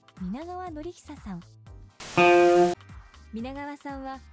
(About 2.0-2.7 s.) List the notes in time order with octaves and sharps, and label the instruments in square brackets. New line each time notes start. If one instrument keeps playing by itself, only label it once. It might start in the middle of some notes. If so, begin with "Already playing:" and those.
[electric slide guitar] F3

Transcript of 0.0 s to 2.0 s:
皆川典久さん。